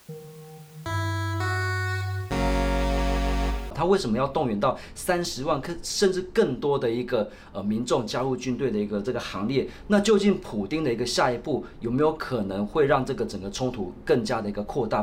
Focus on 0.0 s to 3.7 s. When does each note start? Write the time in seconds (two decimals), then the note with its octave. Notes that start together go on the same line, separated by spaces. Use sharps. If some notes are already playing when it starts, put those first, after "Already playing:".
0.08 D#3
0.86 G2 E4
1.40 F#4
2.30 G#1 C#3 F#3 A#3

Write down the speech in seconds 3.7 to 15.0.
他为什么要动员到三十万，甚至更多的一个呃民众加入军队的一个这个行列？那究竟普丁的一个下一步有没有可能会让这个整个冲突更加的一个扩大？